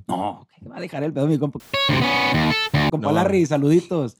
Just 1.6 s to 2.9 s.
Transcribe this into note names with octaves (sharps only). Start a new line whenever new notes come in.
C#5
D2 C3
B3 C#4
D#2
A4
D2